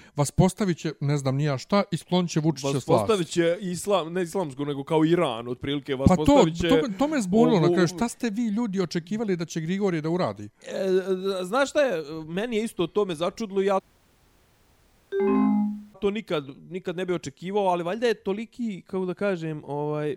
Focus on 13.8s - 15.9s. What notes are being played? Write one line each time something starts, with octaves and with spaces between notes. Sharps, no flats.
G4
G#3
C4
G#3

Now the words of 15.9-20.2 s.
to nikad, nikad ne bi očekivao, ali valjda je toliki, kako da kažem, ovaj,